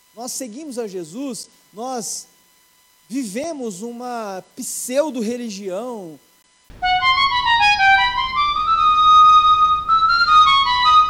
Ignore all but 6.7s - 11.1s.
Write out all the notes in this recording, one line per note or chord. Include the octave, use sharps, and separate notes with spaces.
F#5
C6
C#6
B5
A#5
G#5
G5
B5
C6
D6
D#6
E6
D#6
E6
F6
D#6
C#6
B5
D#6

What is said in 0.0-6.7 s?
Nós seguimos a Jesus, nós vivemos uma pseudo-religião,